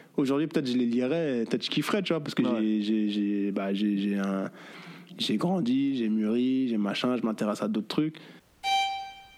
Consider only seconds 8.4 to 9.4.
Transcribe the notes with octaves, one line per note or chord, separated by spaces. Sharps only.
G5